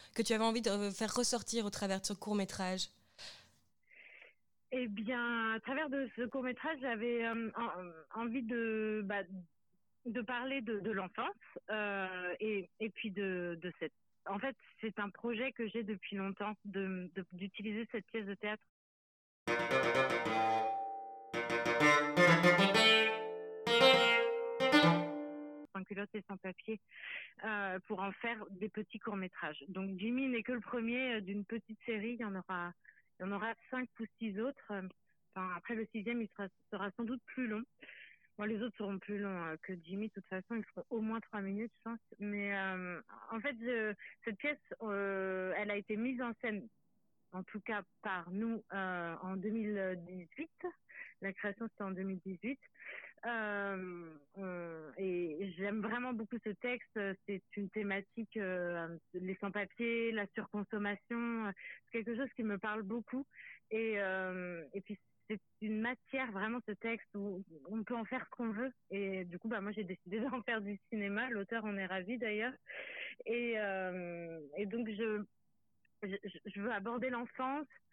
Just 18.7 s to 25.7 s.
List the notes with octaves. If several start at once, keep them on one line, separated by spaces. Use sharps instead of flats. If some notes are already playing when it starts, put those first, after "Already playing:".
A#2
A#2
C3
A#2
C3
A#2
A2
A#2
A#2
A#2
D3
F3
E3
F3
G3
A3
A#3
C4
A#3
C4
D4
E3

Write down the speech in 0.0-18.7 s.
que tu avais envie de faire ressortir au travers de ce court métrage eh bien, à travers de ce court métrage, j'avais euh, envie de bah, de parler de, de l'enfance euh, et, et puis de, de cette. En fait, c'est un projet que j'ai depuis longtemps de d'utiliser cette pièce de théâtre